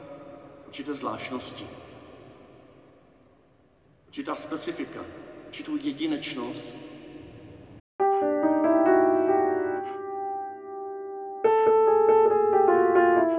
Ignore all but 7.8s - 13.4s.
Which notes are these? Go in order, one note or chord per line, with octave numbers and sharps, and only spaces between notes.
G4
D4
D#4
E4
F#4
G4
A4
A4
G#4
A4
A4
G#4
G4
F4
F#4
F4
E4